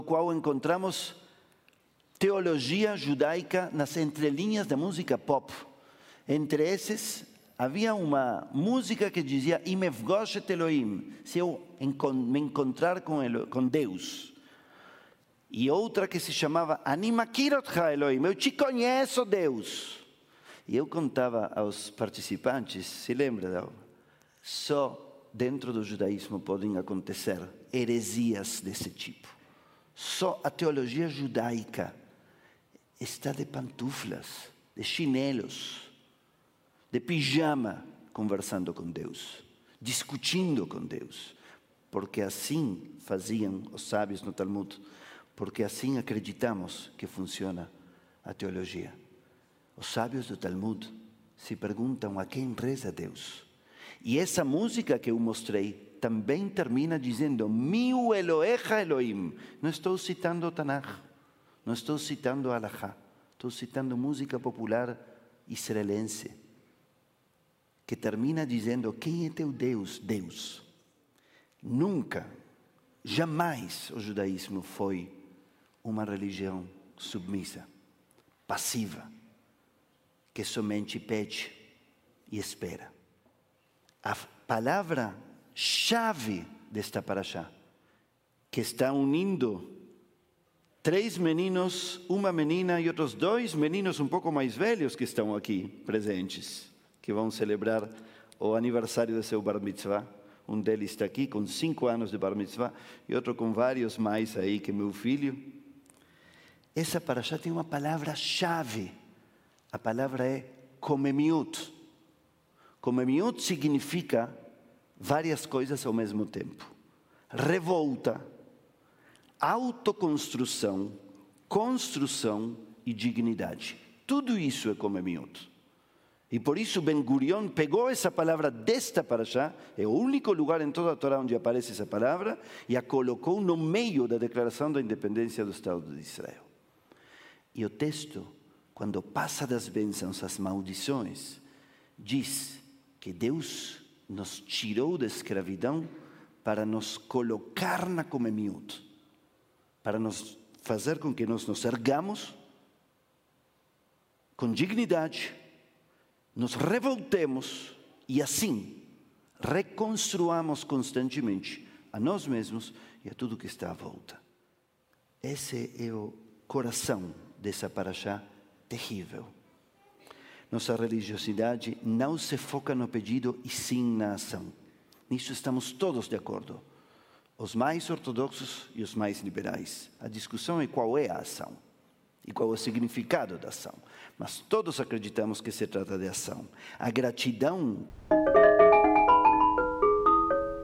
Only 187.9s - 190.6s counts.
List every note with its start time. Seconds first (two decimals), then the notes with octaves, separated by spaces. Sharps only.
188.11 D#4 D#5
188.27 C#5
188.34 G#4 E5
188.43 D#5
188.59 G#4 E5
188.72 G#5
188.84 D#4 F#5
188.96 G#5
189.08 B4 B5
189.25 A5
189.33 D#4
189.40 B5
189.58 B4
189.82 G#4
190.06 E4 D#6
190.31 C#5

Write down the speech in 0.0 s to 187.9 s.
qual encontramos teologia judaica nas entrelinhas da música pop. Entre esses, havia uma música que dizia Imefgoshet Elohim, se eu me encontrar com, Deus. E outra que se chamava Animakirotcha Elohim, eu te conheço, Deus. E eu contava aos participantes, se lembra, só dentro do judaísmo podem acontecer heresias desse tipo. Só a teologia judaica está de pantuflas, de chinelos, de pijama, conversando com Deus, discutindo com Deus, porque assim faziam os sábios no Talmud, porque assim acreditamos que funciona a teologia. Os sábios do Talmud se perguntam a quem reza Deus. E essa música que eu mostrei também termina dizendo: Miu Elohecha Elohim. Não estou citando Tanakh. Não estou citando Alahá, estou citando música popular israelense, que termina dizendo: Quem é teu Deus? Deus. Nunca, jamais o judaísmo foi uma religião submissa, passiva, que somente pede e espera. A palavra-chave desta paraxá, que está unindo três meninos, uma menina e outros dois meninos um pouco mais velhos que estão aqui presentes, que vão celebrar o aniversário do seu bar mitzvah. Um deles está aqui com cinco anos de bar mitzvah e outro com vários mais aí que meu filho. Essa paraxá tem uma palavra-chave. A palavra é comemiut. Comemiut significa várias coisas ao mesmo tempo. Revolta, autoconstrução, construção e dignidade. Tudo isso é Comemiut. E por isso Ben Gurion pegou essa palavra desta paraxá, é o único lugar em toda a Torá onde aparece essa palavra, e a colocou no meio da declaração da independência do Estado de Israel. E o texto, quando passa das bênçãos às maldições, diz que Deus nos tirou da escravidão para nos colocar na Comemiut para nos fazer com que nós nos ergamos com dignidade, nos revoltemos e assim reconstruamos constantemente a nós mesmos e a tudo que está à volta. Esse é o coração dessa paraxá terrível. Nossa religiosidade não se foca no pedido e sim na ação. Nisso estamos todos de acordo os mais ortodoxos e os mais liberais. A discussão é qual é a ação e qual é o significado da ação. Mas todos acreditamos que se trata de ação. A gratidão